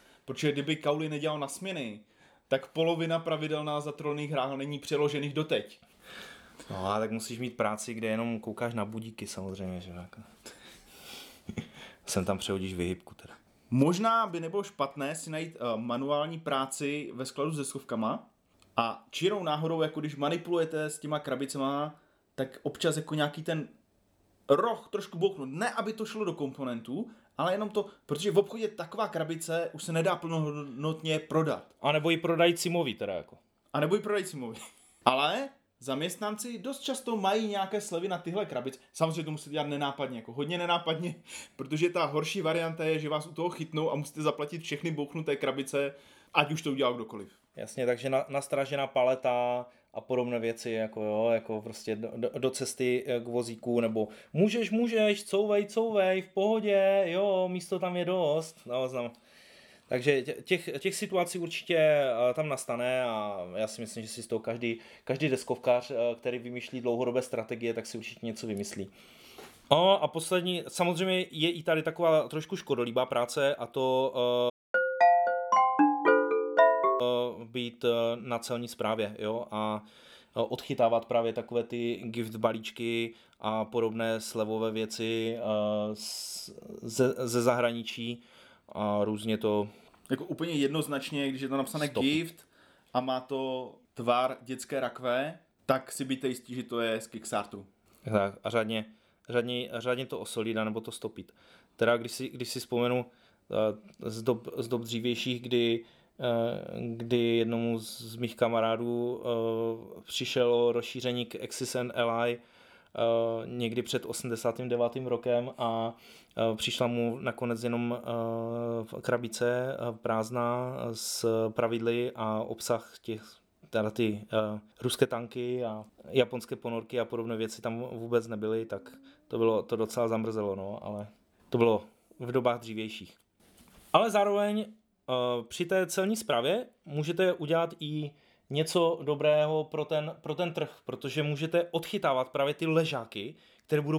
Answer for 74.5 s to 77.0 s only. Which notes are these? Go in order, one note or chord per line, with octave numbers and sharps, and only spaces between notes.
C5
F5 A5
C5
G5 C6
D4
F4 A4 C5
A4
C5 E5 B5
G4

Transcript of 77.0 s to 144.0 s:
uh, být na celní správě, jo, a odchytávat právě takové ty gift balíčky a podobné slevové věci uh, z, ze, ze zahraničí a různě to, Jako úplně jednoznačně, když je to napsané Stop. gift a má to tvar dětské rakve, tak si byte jistí, že to je z Kickstarteru. tak, a řádně, řádně, řádně to osolít, nebo to stopit. Teda když si, když si vzpomenu uh, z dob, z dob dřívějších, kdy kdy jednomu z mých kamarádů přišelo rozšíření k Axis and Ally někdy před 89. rokem a přišla mu nakonec jenom krabice prázdná s pravidly a obsah těch teda ty uh, ruské tanky a japonské ponorky a podobné věci tam vůbec nebyly, tak to bylo to docela zamrzelo, no, ale to bylo v dobách dřívějších. Ale zároveň uh, při té celní zprávě můžete udělat i něco dobrého pro ten, pro ten trh, protože můžete odchytávat právě ty ležáky, které budou